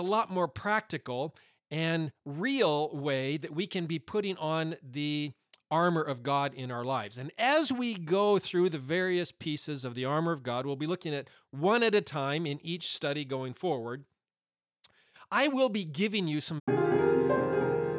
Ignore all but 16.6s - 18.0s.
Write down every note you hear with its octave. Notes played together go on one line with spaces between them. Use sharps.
D#3 G#4
F4
G4
F2 G#4
A#4
C3
C5
D#3
G#4
D#3 A#4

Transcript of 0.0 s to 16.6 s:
lot more practical and real way that we can be putting on the armor of God in our lives. And as we go through the various pieces of the armor of God, we'll be looking at one at a time in each study going forward. I will be giving you some